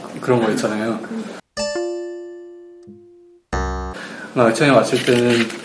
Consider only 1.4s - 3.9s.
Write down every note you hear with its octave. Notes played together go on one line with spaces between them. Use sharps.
D5 A5
F4
C2 F#2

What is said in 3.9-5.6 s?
막 처음에 왔을 때는